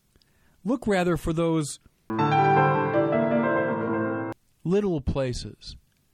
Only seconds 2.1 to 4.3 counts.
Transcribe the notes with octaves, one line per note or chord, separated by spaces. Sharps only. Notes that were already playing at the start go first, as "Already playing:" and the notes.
Already playing: A2
D3 A5
G5
G3
G5
D3 C5
D3
E3 D5
A#3 E5
A#3 D5
C5
E3
C5
A2 A#4
A#4
A2
C5
C4